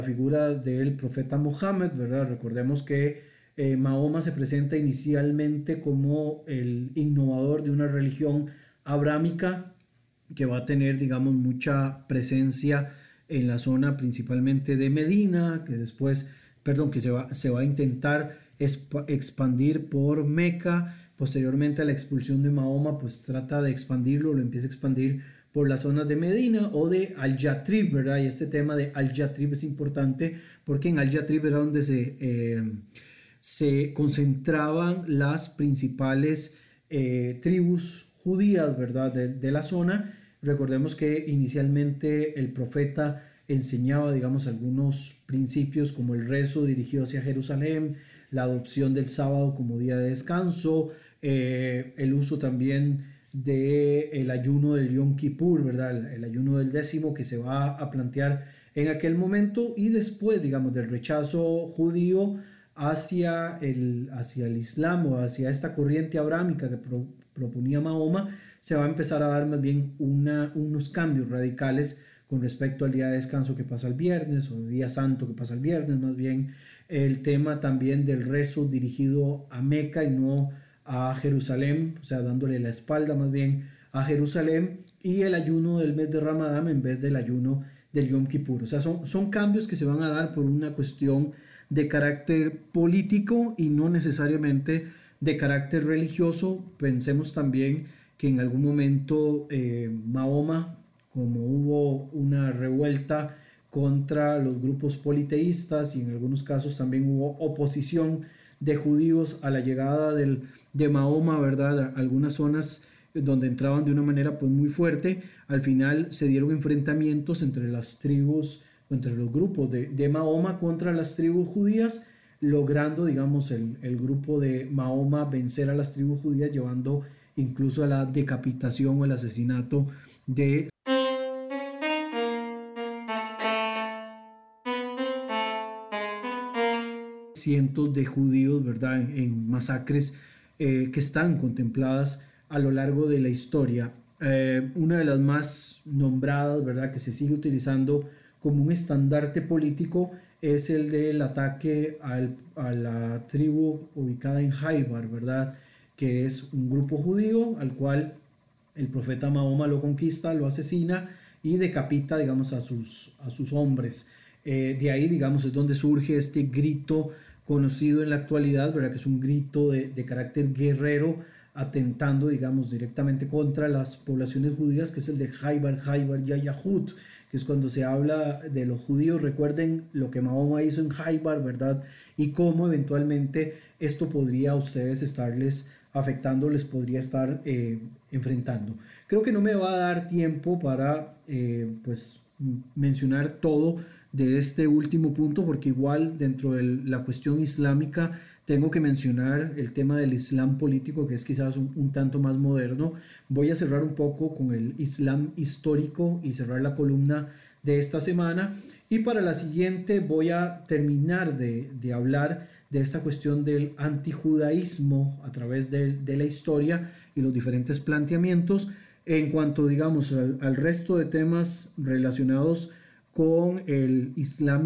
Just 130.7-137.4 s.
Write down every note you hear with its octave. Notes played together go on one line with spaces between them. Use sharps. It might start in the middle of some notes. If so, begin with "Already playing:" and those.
C4
C#4
D#4
A#3
A#3
A3
A3
B3
C4
A3
G#3
B3
A#3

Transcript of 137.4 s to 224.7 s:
cientos de judíos, ¿verdad? En, masacres eh, que están contempladas a lo largo de la historia. Eh, una de las más nombradas, ¿verdad? Que se sigue utilizando como un estandarte político es el del ataque a la tribu ubicada en Haibar, ¿verdad? Que es un grupo judío al cual el profeta Mahoma lo conquista, lo asesina y decapita, digamos, a sus, a sus hombres. Eh, de ahí, digamos, es donde surge este grito conocido en la actualidad, ¿verdad? que es un grito de, carácter guerrero, atentando, digamos, directamente contra las poblaciones judías, que es el de Haibar, Haibar, Yayahut, que es cuando se habla de los judíos, recuerden lo que Mahoma hizo en Haibar, ¿verdad? Y cómo eventualmente esto podría a ustedes estarles afectando, les podría estar eh, enfrentando. Creo que no me va a dar tiempo para, eh, pues, mencionar todo de este último punto, porque igual dentro de la cuestión islámica tengo que mencionar el tema del islam político, que es quizás un, tanto más moderno. Voy a cerrar un poco con el islam histórico y cerrar la columna de esta semana. Y para la siguiente voy a terminar de, hablar de esta cuestión del antijudaísmo a través de, la historia y los diferentes planteamientos en cuanto, digamos, al, al resto de temas relacionados con el Islam